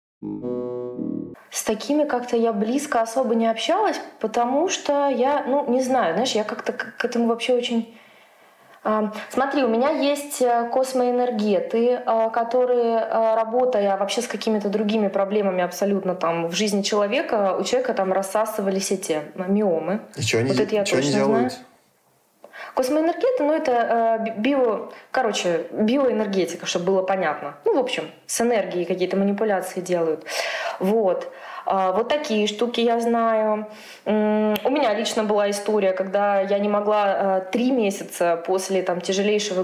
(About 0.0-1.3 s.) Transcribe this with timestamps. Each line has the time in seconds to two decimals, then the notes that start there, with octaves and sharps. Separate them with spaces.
0.22 G#1
0.42 B2
0.96 D#1